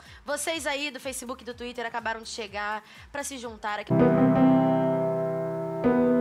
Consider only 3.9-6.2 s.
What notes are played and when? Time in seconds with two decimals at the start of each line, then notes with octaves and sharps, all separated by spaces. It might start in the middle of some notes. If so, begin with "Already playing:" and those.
Already playing: C3 E3 G3
3.99 B3
4.18 C4
4.35 C4
5.84 B3